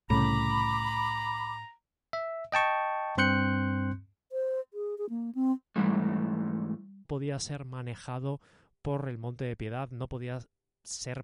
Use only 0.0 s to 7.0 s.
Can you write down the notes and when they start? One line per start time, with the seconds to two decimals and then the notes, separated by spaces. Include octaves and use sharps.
0.10 C2 A2 C#3 A#5 B5 D6
2.13 E5
2.52 D#5 G5 A5 C#6
3.17 G2 C4 C6 F#6 G6 C#7
4.32 C5
4.74 G#4
4.98 G#4
5.10 A#3
5.35 C4
5.76 G#2 E3 G3 A3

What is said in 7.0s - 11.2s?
podía ser manejado por el Monte de Piedad, no podía ser